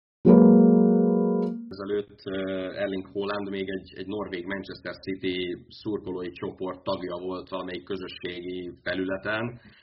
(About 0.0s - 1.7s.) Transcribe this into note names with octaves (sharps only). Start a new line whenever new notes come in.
F#3 G#3 A#3 B4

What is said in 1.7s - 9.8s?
ezelőtt Erling Haaland még egy, egy norvég Manchester City szurkolói csoport tagja volt valamelyik közösségi felületen,